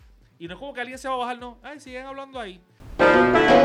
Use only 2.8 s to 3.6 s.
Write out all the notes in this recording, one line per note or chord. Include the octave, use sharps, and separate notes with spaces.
F3 G3 D#4 A#4
B2
D3 A3 E4 F5 A5
C#3 E3 F3 B3 C#4 C#5